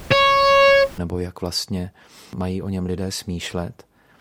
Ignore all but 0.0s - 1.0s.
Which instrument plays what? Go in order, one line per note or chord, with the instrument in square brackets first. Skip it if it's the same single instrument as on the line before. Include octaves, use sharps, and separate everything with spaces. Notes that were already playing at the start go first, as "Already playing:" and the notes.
[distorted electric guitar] C#5